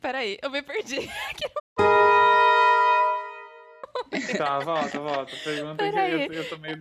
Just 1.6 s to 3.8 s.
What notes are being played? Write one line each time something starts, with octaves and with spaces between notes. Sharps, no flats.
G#4 A#4 D#5 B5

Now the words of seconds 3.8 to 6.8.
tá, volta, volta. Pergunta peraí. que eu, eu tô meio.